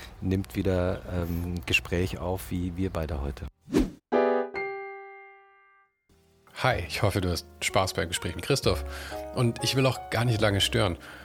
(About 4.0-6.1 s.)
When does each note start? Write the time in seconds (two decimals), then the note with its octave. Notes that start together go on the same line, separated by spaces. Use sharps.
4.12 B3 G4 G#4 D5 E5 G5
4.54 G4 C7